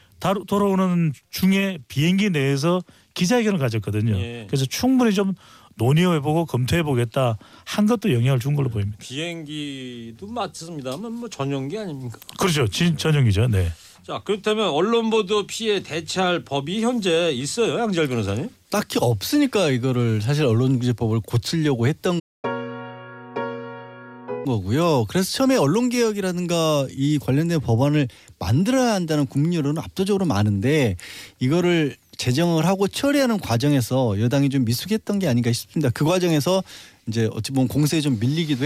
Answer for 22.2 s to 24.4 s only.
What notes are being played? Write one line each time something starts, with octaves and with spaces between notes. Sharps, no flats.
B2 A#4 C#5
B2 A#4 C#5
B2 G#4 B4